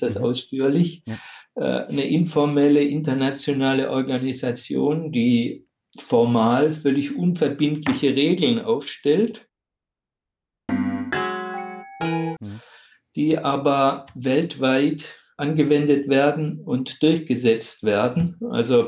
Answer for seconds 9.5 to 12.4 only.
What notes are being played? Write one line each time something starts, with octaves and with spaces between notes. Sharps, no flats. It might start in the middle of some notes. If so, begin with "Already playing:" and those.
G2 B3 C4
F#3 G#3 F#4 G#6 B6
G5 C#7
E3 A#4 B4 G#5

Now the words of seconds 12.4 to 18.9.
mhm. die aber weltweit angewendet werden und durchgesetzt werden. Also